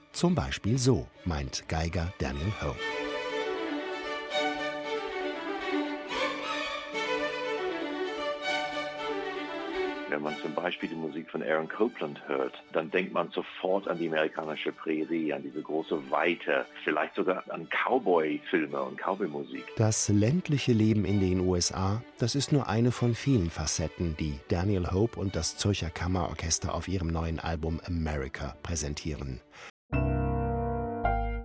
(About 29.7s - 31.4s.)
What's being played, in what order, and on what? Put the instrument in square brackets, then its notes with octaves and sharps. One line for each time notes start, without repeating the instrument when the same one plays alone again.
[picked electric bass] C2 [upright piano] G2 E5 E7 [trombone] A#3
[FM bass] G#1 [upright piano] F5 G5